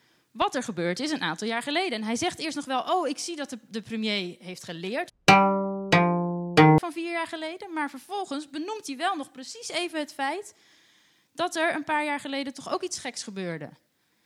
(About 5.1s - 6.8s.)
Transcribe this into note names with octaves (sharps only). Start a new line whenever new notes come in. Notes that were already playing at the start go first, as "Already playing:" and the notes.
G3
F3
D#3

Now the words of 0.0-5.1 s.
wat er gebeurd is een aantal jaar geleden. En hij zegt eerst nog wel, oh, ik zie dat de, de, premier heeft geleerd